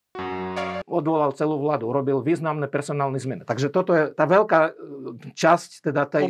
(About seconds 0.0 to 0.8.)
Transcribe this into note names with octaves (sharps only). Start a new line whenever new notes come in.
F#2 F#4
C#5 D5 F5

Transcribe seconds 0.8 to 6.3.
Odvolal celú vládu, urobil významné personálne zmeny. Takže toto je tá veľká e, časť teda tej...